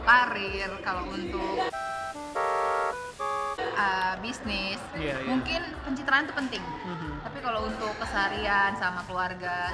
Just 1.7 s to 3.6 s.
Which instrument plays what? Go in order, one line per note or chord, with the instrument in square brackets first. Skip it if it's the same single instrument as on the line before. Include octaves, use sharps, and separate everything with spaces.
[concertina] E5 G5
D4
G4 A4 A#4 C#5 D#5 F5
B4
G#4 C#5 D6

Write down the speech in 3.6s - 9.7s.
uh, bisnis Iya, iya. mungkin pencitraan itu penting Mhm. tapi kalau untuk keseharian sama keluarga